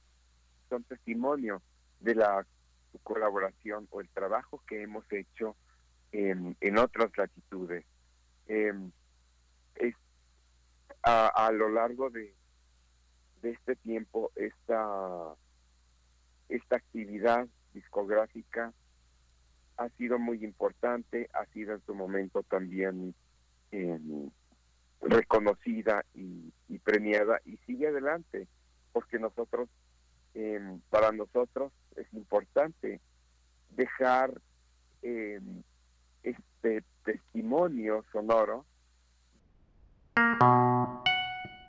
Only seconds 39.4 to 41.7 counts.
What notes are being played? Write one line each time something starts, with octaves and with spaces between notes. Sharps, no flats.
A#3
B2
F#5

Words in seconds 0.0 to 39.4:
son testimonio de la colaboración o el trabajo que hemos hecho en, en otras latitudes. Em, a, a, lo largo de, de este tiempo, esta, esta actividad discográfica ha sido muy importante, ha sido en su momento también em, reconocida y, premiada y sigue adelante, porque nosotros, em, para nosotros es importante dejar em, este testimonio sonoro